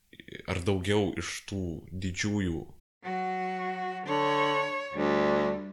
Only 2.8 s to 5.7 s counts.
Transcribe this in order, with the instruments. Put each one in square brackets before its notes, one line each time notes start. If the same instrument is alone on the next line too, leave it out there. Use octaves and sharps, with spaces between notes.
[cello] F#3 F#4
[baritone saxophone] D3 [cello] C#5
[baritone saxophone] D2 [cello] G3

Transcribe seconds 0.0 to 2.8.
ar daugiau iš tų didžiųjų